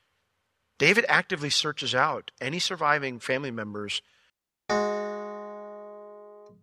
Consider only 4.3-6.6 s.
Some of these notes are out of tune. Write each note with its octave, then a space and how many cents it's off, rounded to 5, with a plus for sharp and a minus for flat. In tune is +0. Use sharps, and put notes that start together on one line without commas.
G#3 +0 F#4 -15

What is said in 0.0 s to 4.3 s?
David actively searches out any surviving family members